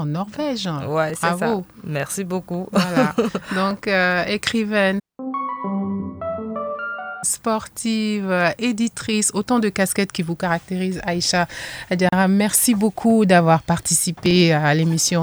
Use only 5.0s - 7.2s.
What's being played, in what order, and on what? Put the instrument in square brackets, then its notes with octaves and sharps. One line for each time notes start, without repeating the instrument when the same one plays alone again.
[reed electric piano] C4
C#6
B5
G3
G2
F2
E5
A3
D5
F6
F#5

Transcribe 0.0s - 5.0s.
en Norvège. Ouais, c'est ça. Merci beaucoup. Voilà. Donc, euh, écrivaine,